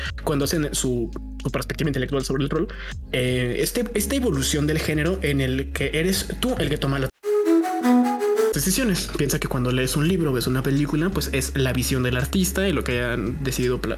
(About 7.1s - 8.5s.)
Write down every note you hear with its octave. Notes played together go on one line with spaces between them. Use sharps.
G#4
E4
F#5
B3
G#5
G#4
A4